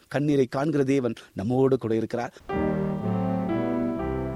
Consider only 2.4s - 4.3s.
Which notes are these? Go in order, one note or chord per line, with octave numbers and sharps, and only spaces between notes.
D#2 D#3 G3 G4
A2 F#3 A3 C4
B2 G3 B3 E4
C2 C3 E3 G4